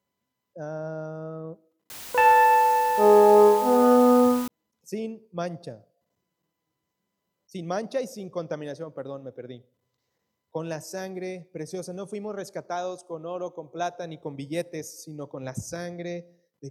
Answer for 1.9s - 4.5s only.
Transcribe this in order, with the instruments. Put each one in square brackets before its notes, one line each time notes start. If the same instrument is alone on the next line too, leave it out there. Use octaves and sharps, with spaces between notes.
[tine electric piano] B4 A5
[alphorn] G#3
B3